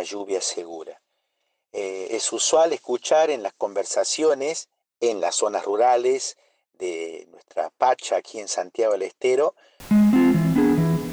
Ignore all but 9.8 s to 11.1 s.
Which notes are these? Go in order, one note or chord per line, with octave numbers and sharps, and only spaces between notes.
G#3
C4 F4
E3
B3 D4 G#4
E3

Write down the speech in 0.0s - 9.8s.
lluvia segura. Eh, es usual escuchar en las conversaciones en las zonas rurales de nuestra Pacha aquí en Santiago del Estero,